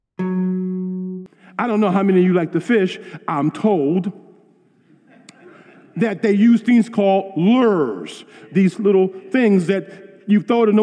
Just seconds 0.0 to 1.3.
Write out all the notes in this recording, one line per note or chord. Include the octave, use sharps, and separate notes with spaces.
F#3